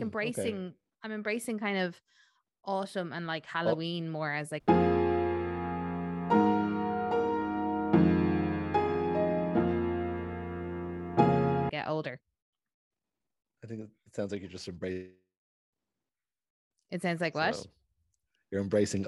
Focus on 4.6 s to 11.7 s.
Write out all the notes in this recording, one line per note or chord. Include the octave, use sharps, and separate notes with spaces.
F2 F3 A#3 G#4 G#5
G#2 G#3 A#4 A#5
A#4 A#5
F2 D#3 G#3
G#4 G#5
D#5
F2 F3 A#3
F2 C#3 A#3 G#4 G#5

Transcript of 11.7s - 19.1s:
get older. I think it sounds like you're just embracing. It sounds like what? so You're embracing